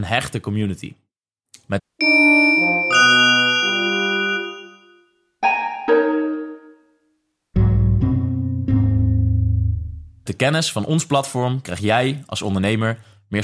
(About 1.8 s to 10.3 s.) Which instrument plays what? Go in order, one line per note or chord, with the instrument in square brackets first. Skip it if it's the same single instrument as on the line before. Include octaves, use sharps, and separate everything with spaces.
[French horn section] D4 D#4 [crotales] D7
[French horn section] F3
[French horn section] B2 [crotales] D#6 F#6 F7
[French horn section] G3 F4
[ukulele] G5 G#5 A#5
D#4 A#4 C#5 A#5
[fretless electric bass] B1 G#2 F#3
F#2 B2 C4
D#1 G#2 C4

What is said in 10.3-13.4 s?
de kennis van ons platform krijg jij als ondernemer meer